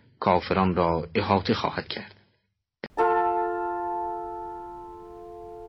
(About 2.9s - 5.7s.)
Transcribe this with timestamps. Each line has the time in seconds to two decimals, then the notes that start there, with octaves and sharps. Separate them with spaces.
2.97 F4 A4 A5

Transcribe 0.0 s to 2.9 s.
کافران را احاطه خواهد کرد